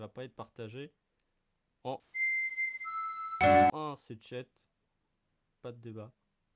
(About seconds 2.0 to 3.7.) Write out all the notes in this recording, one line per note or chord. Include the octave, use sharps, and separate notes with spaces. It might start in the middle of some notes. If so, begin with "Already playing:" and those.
C7
E6
F#2 D4 F#5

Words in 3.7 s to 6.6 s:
1, c'est chat, pas de débat.